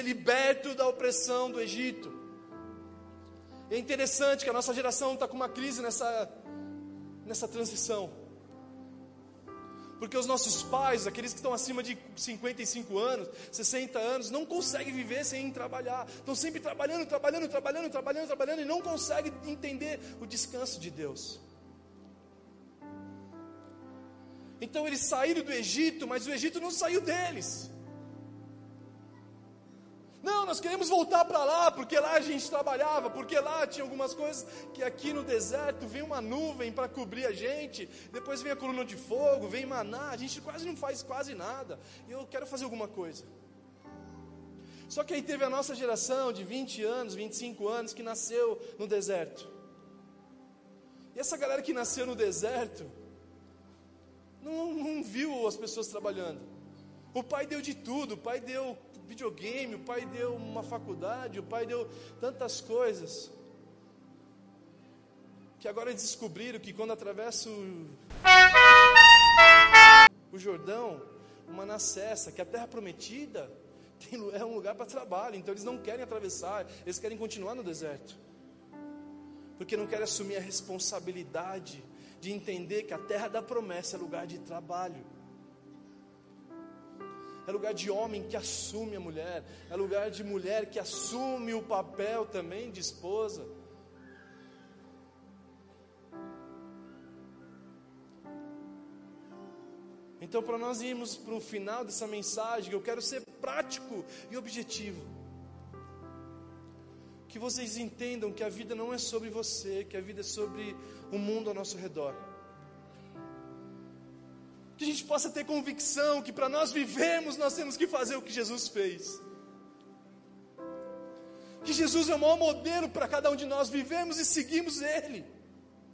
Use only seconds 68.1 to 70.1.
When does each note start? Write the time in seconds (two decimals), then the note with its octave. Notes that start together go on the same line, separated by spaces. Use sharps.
68.25 F#4
68.54 B4 D#5
68.95 A#5
69.38 A3 E4 E5
69.72 C#4 A4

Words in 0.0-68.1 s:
liberto da opressão do Egito. É interessante que a nossa geração está com uma crise nessa, nessa transição. Porque os nossos pais, aqueles que estão acima de 55 anos, 60 anos, não conseguem viver sem trabalhar. Estão sempre trabalhando, trabalhando, trabalhando, trabalhando, trabalhando e não conseguem entender o descanso de Deus. Então eles saíram do Egito, mas o Egito não saiu deles. Não, nós queremos voltar para lá, porque lá a gente trabalhava, porque lá tinha algumas coisas que aqui no deserto vem uma nuvem para cobrir a gente, depois vem a coluna de fogo, vem maná, a gente quase não faz quase nada. E eu quero fazer alguma coisa. Só que aí teve a nossa geração de 20 anos, 25 anos que nasceu no deserto. E essa galera que nasceu no deserto, não, não viu as pessoas trabalhando. O pai deu de tudo, o pai deu videogame, o pai deu uma faculdade, o pai deu tantas coisas. Que agora eles descobriram que quando atravessa o,